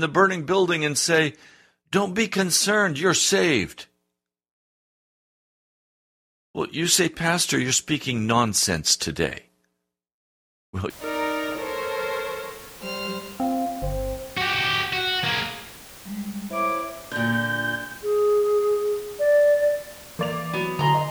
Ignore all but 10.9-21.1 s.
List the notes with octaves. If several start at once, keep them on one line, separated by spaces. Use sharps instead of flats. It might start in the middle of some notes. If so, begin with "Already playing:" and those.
D#4 A#4 D5 A#5
A4 A#4 C5 C#5
G3 C5 F6
C4 F4
G1 C4
F#4 G4
F#4
A#3 G#4
G3 G#3
E4 C5 C#5 D6
A#2 D3 G6
G#4
D5
E3 A#3 D5 F7
F#3 B3
D3 E3 F#3 G#5 A#5 C6
D#5